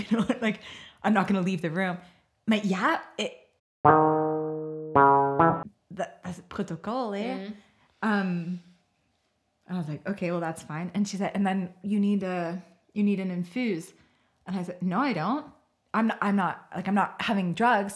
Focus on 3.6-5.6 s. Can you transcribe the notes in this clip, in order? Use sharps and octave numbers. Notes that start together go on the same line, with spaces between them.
D3
D#3
C#3
E3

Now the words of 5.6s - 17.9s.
that, that's protocol, eh? Um, I was like, "Okay, well that's fine." And she said, "And then you need a you need an infuse." And I said, "No, I don't. I'm not. I'm not like I'm not having drugs.